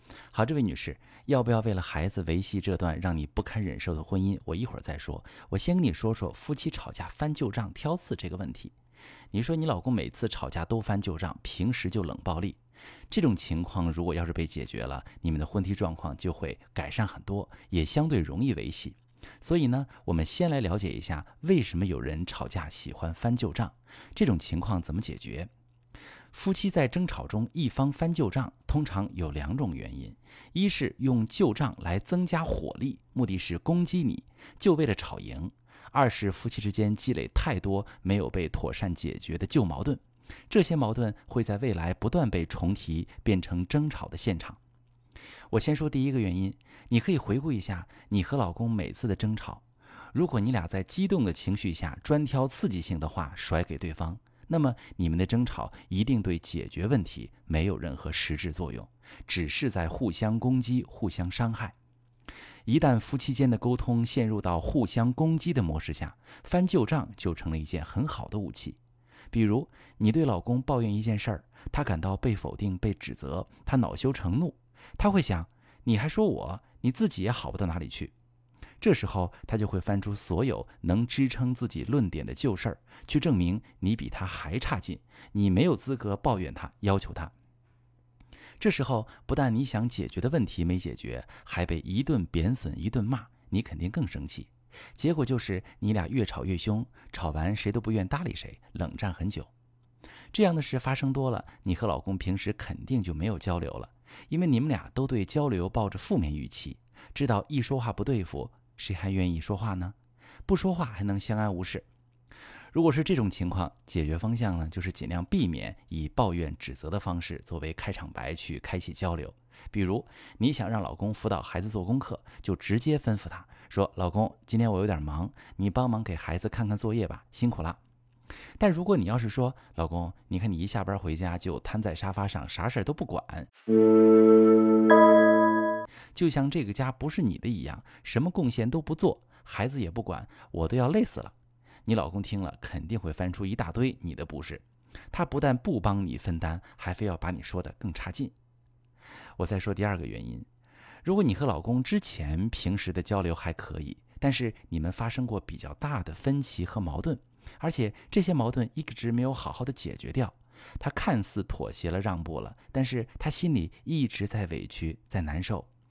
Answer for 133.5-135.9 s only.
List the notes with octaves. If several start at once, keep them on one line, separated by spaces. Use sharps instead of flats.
A2 A4
D#5 B5 G#6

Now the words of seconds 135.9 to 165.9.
就像这个家不是你的一样，什么贡献都不做。”孩子也不管，我都要累死了。你老公听了肯定会翻出一大堆你的不是，他不但不帮你分担，还非要把你说的更差劲。我再说第二个原因，如果你和老公之前平时的交流还可以，但是你们发生过比较大的分歧和矛盾，而且这些矛盾一直没有好好的解决掉，他看似妥协了让步了，但是他心里一直在委屈，在难受。